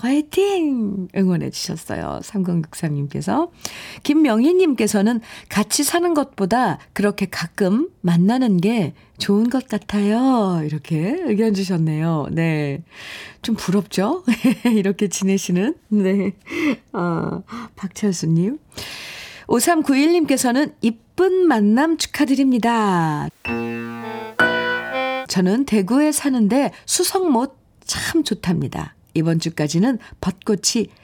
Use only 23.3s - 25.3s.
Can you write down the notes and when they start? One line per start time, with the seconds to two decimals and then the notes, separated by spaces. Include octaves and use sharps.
23.45 A#2 E7
24.01 A3
24.40 A#1 B4 F#6
24.92 C4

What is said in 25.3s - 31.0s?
저는 대구에 사는데 수성못 참 좋답니다. 이번 주까지는 벚꽃이